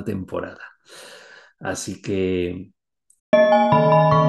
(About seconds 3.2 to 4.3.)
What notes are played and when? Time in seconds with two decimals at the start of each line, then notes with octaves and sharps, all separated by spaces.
3.33 A#3 D#5
3.52 G#5
3.72 D#3 B5
3.92 B5
4.11 D#3 C#6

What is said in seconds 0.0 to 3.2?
temporada. Así que